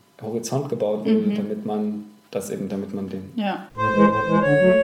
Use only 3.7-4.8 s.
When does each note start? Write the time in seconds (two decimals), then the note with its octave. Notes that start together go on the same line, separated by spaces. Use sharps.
3.77 A2 C5
3.94 E3 G#3
4.10 A2 C5
4.26 E3 G#3
4.42 D3 C#5
4.59 F#3 A3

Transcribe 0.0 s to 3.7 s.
Horizont gebaut wurde, mhm. damit man das eben, damit man den ja.